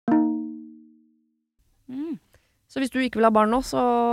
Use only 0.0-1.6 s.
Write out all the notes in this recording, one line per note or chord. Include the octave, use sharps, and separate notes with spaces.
A#3 D#4